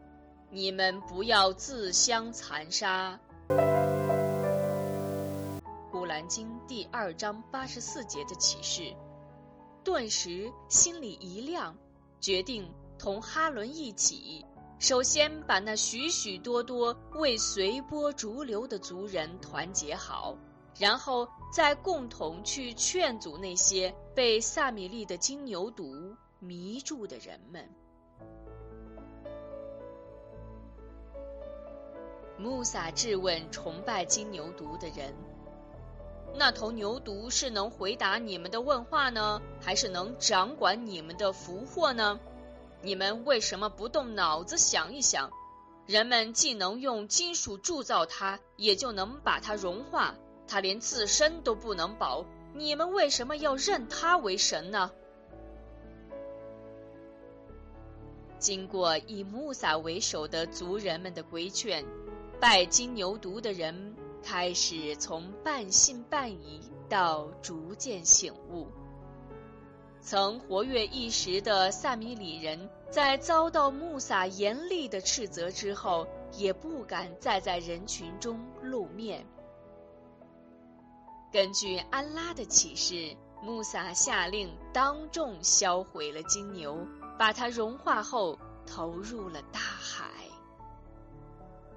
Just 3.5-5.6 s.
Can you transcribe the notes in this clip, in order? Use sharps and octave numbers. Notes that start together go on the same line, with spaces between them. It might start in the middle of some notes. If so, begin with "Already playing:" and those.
Already playing: G2 D3 G4 B4 C5
E5
F5
E5
D5